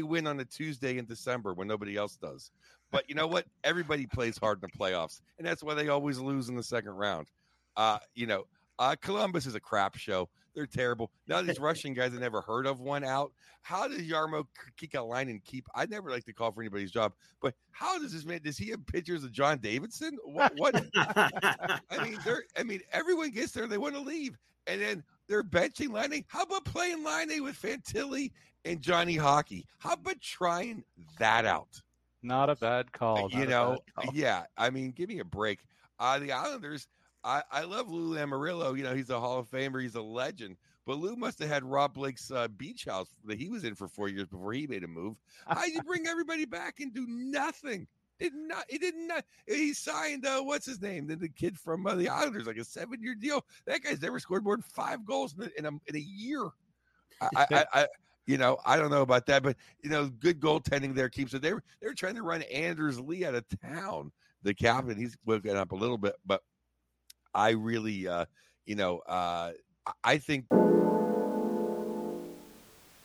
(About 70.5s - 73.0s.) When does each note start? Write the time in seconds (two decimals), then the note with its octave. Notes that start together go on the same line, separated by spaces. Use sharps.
70.51 F3 G#3 A3 B3 D4